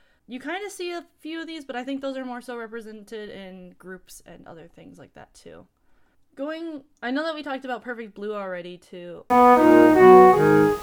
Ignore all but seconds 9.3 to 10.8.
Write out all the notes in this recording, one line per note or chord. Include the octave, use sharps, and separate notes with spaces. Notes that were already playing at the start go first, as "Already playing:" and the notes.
Already playing: B3
A#2 G#3 D#4
B2 F#3 F#4
G#2 D#3 G#3 G#4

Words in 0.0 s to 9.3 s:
You kind of see a few of these, but I think those are more so represented in groups and other things like that too. Going, I know that we talked about Perfect Blue already too.